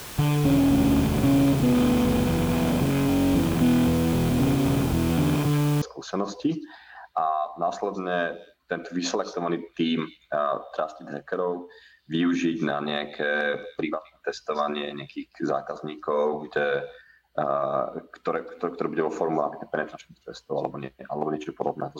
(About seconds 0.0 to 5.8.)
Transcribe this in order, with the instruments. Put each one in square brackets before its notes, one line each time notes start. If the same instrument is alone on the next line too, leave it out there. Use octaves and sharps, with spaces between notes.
[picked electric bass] D3
E1 C#4
D2
E1
C#3 C#4
E1
B3
D2
F#1
E2
F#1
C#3
F#1
E2
E1 B3
E2
E1
C#3
E1
E2
D3
D3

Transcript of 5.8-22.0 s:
skúsenosti a následne tento vyselektovaný tím uh, trusted hackerov využiť na nejaké privátne testovanie nejakých zákazníkov, kde, ktoré, ktoré, ktoré bude vo formu penetračných testov alebo, nie, alebo niečo podobné. To